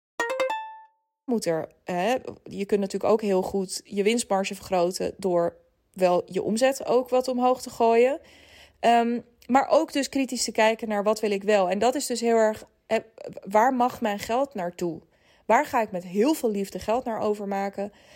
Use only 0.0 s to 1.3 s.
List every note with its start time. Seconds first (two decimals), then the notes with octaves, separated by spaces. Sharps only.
0.20 A#4
0.30 C5
0.40 C5
0.50 A5